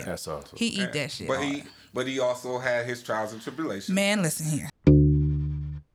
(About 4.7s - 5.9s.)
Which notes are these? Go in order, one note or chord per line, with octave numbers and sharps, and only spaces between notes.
D2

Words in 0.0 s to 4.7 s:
That's awesome. He eat that shit. But he, but he also had his trials and tribulations. Man, listen here.